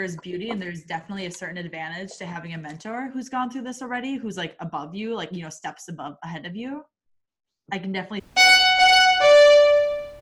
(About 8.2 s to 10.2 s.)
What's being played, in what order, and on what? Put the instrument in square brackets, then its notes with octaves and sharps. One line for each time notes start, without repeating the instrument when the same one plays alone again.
[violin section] F#5
F#5
D5